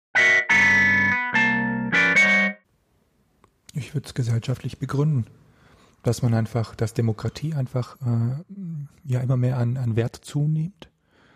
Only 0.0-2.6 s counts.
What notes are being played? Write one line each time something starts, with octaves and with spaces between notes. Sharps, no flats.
F#4 A#4 D#5 E5 F#5
G2 C#3 B3 A4 A#5
B3
C2 A#3 A5
F3 C#4 A#4 B4 D5
G3 C5 C#5 D#5 F#5